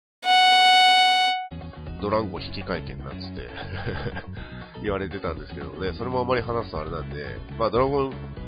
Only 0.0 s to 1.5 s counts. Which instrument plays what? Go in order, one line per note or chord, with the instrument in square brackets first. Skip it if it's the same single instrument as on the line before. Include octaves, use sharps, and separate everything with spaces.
[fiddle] F#5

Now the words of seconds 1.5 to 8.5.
ドランゴ引き換え券なんつって言われてたんですけどね、それもあまり話すとあれなんで、まあ、ドラゴン